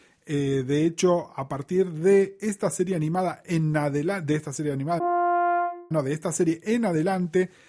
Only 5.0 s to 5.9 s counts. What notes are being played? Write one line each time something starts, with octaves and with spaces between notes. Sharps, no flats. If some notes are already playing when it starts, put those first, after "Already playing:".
Already playing: F4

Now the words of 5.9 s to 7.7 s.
no, de esta serie en adelante,